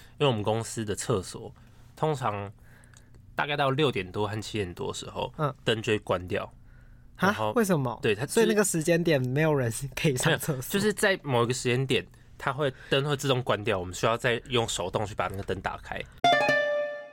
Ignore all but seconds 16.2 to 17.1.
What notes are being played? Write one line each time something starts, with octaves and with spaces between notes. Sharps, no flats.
F5
D5
G#5
D5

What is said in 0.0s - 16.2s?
为我们公司的厕所通常。大概到六点多和七点多的时候，嗯，灯就会关掉。然后为什么？对它，所以那个时间点没有人可以上厕所。就是在某一个时间点，它会灯会自动关掉，我们需要再用手动去把那个灯打开。